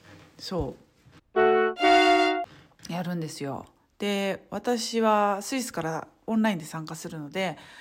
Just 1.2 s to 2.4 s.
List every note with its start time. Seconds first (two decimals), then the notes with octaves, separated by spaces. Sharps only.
1.36 A3 F#4
1.82 D#4 F#4 F5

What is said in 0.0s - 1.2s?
そ